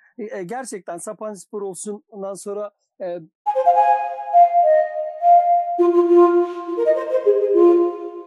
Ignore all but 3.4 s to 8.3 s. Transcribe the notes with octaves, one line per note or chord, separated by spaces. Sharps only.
G#5
C5
F5
G#5
F5
D#5
F5
F4
F4
F4
F4
A#4
D#5
C5
C5
G#4
G#4
F4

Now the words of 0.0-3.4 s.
e, gerçekten Sapanca Spor olsun ondan sonra e,